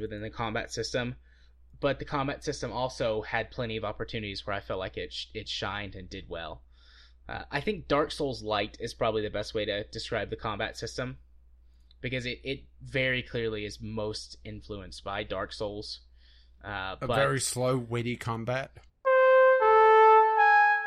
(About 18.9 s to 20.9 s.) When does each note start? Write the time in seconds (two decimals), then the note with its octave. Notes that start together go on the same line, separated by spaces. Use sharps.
19.06 C5
19.61 A4
20.38 G#5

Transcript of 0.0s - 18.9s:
within the combat system. But the combat system also had plenty of opportunities where I felt like it it shined and did well. Uh, I think Dark Souls Light is probably the best way to describe the combat system because it, it very clearly is most influenced by Dark Souls. Uh, a but, very slow, weighty combat.